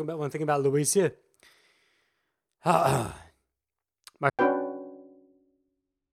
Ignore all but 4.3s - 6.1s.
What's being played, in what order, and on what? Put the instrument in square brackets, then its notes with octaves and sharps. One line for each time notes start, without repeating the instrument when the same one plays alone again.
[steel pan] C#4 D4 F#4 B4 G5